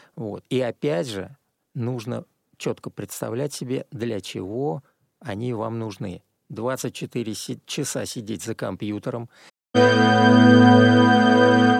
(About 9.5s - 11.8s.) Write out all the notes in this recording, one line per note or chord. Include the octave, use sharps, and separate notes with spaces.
A2 B3 G6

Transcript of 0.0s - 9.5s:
Вот. И опять же, нужно четко представлять себе, для чего они вам нужны. 24 часа сидеть за компьютером,